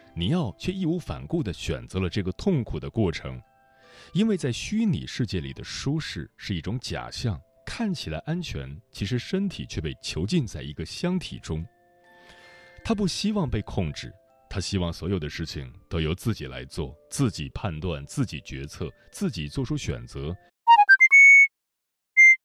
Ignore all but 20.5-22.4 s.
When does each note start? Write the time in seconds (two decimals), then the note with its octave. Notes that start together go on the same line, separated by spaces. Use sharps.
20.68 A#5
20.77 G#5
20.89 G6
21.01 C7
21.12 C#7
22.17 C7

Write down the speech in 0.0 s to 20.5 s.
尼奥却义无反顾地选择了这个痛苦的过程，因为在虚拟世界里的舒适是一种假象，看起来安全，其实身体却被囚禁在一个箱体中。他不希望被控制，他希望所有的事情都由自己来做，自己判断，自己决策，自己做出选择，